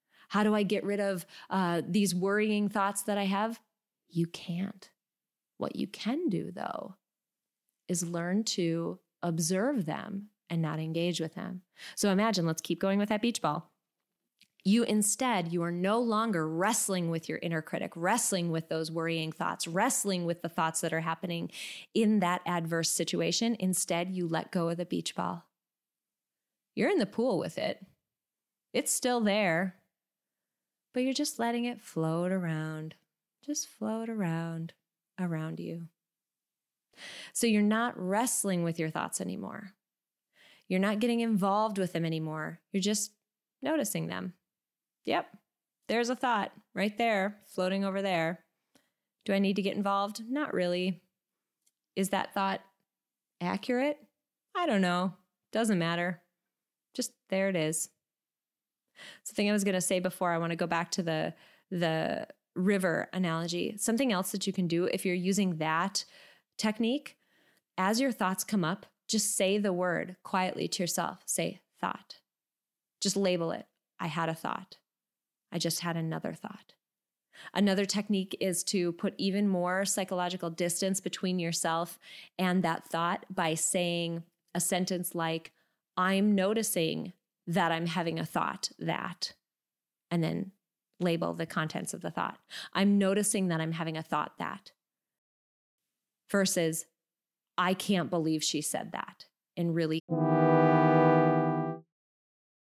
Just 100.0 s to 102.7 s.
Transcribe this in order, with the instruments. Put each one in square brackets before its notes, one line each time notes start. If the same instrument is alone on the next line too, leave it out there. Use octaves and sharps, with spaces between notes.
[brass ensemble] D#3 E3 B3 G4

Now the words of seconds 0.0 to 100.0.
How do I get rid of uh, these worrying thoughts that I have? You can't. What you can do, though, is learn to observe them and not engage with them. So imagine, let's keep going with that beach ball. You instead, you are no longer wrestling with your inner critic, wrestling with those worrying thoughts, wrestling with the thoughts that are happening in that adverse situation. Instead, you let go of the beach ball. You're in the pool with it. It's still there, but you're just letting it float around, just float around around you. So you're not wrestling with your thoughts anymore. You're not getting involved with them anymore. You're just noticing them Yep. There's a thought right there, floating over there. Do I need to get involved? Not really. Is that thought accurate? I don't know. Doesn't matter. Just there it is. Something I was going to say before, I want to go back to the the river analogy. Something else that you can do if you're using that technique, as your thoughts come up, just say the word quietly to yourself. Say thought. Just label it. I had a thought. I just had another thought. Another technique is to put even more psychological distance between yourself and that thought by saying a sentence like, I'm noticing that I'm having a thought that, and then label the contents of the thought. I'm noticing that I'm having a thought that, versus, I can't believe she said that, and really